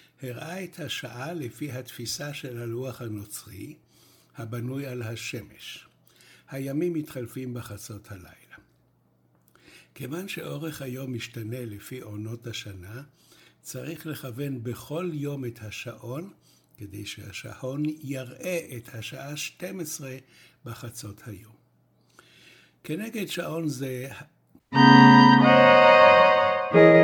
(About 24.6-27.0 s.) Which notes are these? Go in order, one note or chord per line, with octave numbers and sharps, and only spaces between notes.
C#3 A3 B3 A#5 B5 G6
C5 C#5 D#5 F#5 A#5
E3 G#4 A#4 C#5 D#5